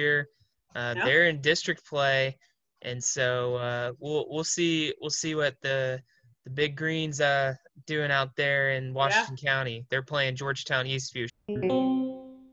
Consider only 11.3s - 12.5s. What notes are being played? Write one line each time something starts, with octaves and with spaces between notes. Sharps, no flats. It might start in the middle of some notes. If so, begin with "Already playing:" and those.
G#3
B2
F#3
C4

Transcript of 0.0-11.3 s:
year. Uh, no. They're in district play, and so uh, we'll we'll see we'll see what the the Big Greens uh, doing out there in Washington yeah. County. They're playing Georgetown Eastview.